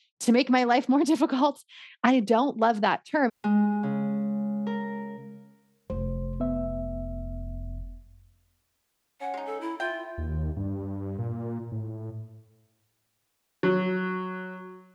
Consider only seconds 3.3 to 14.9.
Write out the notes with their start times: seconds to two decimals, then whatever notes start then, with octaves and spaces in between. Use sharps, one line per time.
3.44 G#3
3.83 C#3
4.67 A#4
5.90 F1 C5
6.40 B3 E5
9.21 C#4 F#5
9.34 G#3 D#4
9.46 A4
9.61 E4
9.80 E4 F4 G5
10.18 D#2
10.57 G2
11.18 A#2
11.72 A2
13.63 F#3